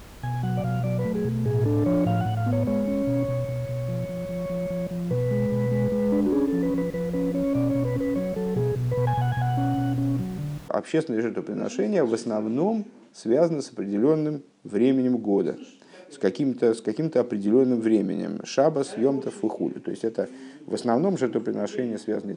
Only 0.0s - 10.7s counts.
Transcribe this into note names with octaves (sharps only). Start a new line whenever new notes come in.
B2 G#5
F#3 F#5
D5
B2 F5
F#3 D5
B4
A3
G#4
B2
A2 G#4
D4 A4
F3 C#5
A2 F5
F#5
A2
F5
B3
C#5
G#3 C#5
C#4
B2
B2
B2
B2
F3
F3
F3
F3
F3
F3
B2 B4
G#3
B2
G#3
G#3
D4
F#4
C#4 G#4
F3 A4
B4
F3 B4
F3 B4
C#4 B4
C#4 C#5
B2 D5
B2 C#5
B4
C#4 B4
F#3 C#5
F#3 A4
B2 G#4
B2
B4
B2
G#5
B2 F#5
G#5
B2 F#5
C#4
B2
C#4
F#3
D3